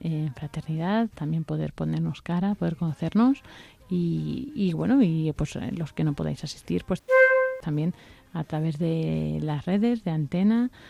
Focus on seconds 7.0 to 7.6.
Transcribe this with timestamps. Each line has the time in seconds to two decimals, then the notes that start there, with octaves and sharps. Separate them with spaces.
7.09 C5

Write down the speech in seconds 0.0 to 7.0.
en fraternidad, también poder ponernos cara, poder conocernos y, bueno, y pues eh, los que no podáis asistir, pues